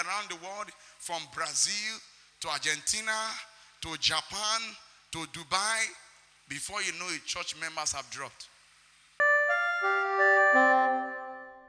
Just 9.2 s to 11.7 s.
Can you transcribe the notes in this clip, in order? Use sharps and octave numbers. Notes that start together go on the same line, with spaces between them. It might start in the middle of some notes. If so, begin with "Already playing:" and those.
Already playing: D5
F5
G4
D5
C4